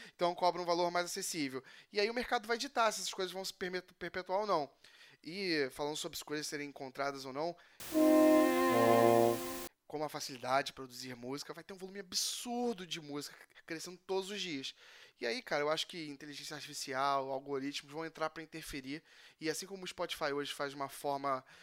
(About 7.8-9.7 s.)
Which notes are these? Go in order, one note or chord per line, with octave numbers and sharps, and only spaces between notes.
C4 D#4 F4
A#2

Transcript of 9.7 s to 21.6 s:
como a facilidade de produzir música, vai ter um volume absurdo de música crescendo todos os dias. E aí, cara, eu acho que inteligência artificial, algoritmos vão entrar para interferir. E assim como o Spotify hoje faz de uma forma